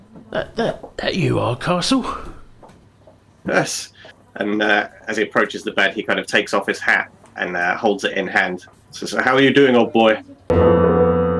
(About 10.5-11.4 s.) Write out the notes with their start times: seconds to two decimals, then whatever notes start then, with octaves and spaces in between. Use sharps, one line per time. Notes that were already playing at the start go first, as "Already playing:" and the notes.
Already playing: F2 E3 B3 A4
10.61 F2
10.84 B3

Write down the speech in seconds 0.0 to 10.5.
that that that you are, Castle. Yes. And uh, as he approaches the bed, he kind of takes off his hat and uh, holds it in hand. Says, "How are you doing, old boy?"